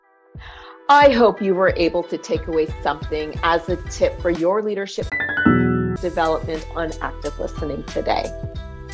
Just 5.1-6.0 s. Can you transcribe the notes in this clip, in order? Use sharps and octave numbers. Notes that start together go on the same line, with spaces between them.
B6
A6
G#6
F#6
E2 B2 F#3 E6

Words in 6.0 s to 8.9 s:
development on active listening today.